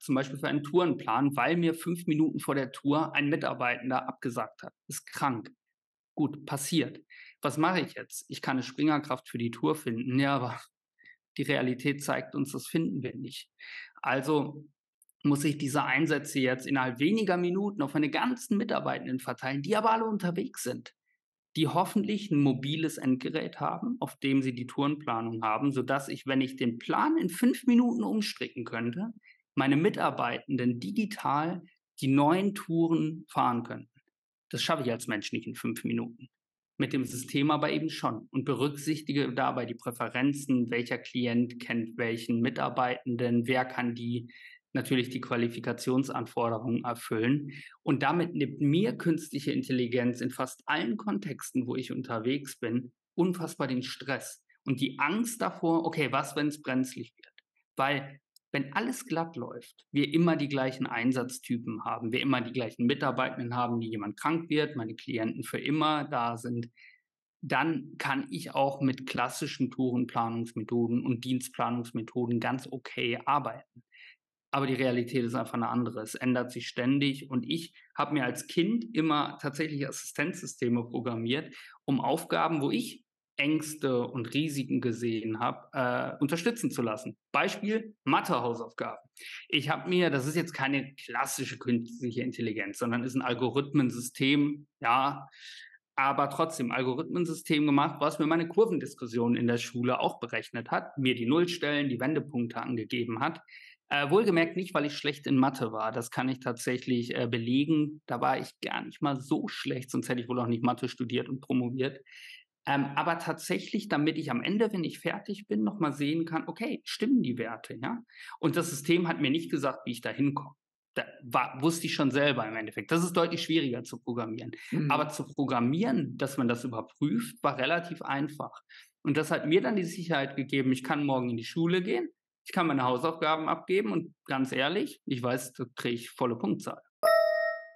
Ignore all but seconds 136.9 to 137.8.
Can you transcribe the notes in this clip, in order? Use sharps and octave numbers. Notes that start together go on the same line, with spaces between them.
D#5 E5 A#6